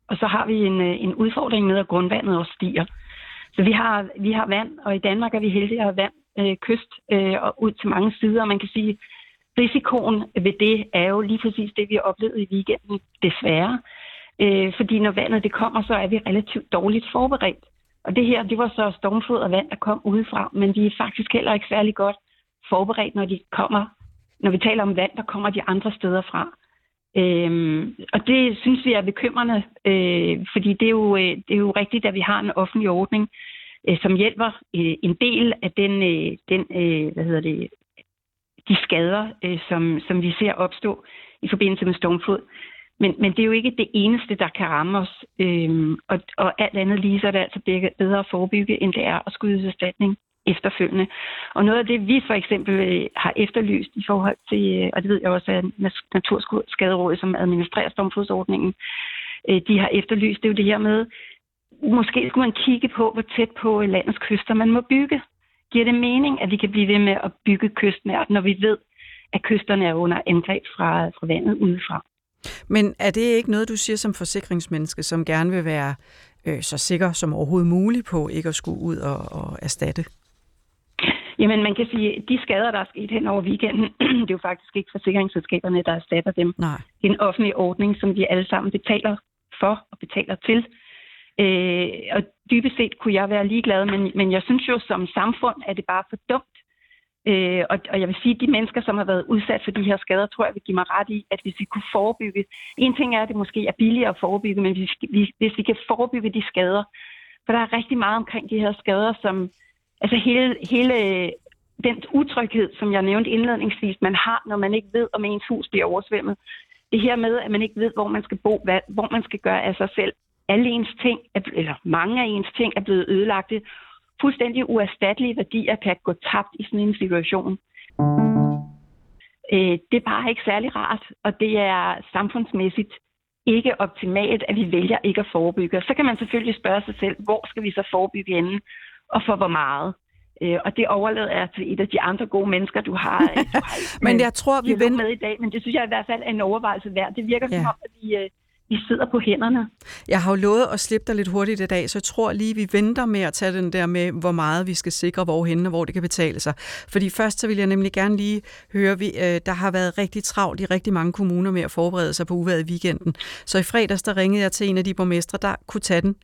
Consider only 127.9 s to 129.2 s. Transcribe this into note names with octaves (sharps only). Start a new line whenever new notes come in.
D3
A3
D3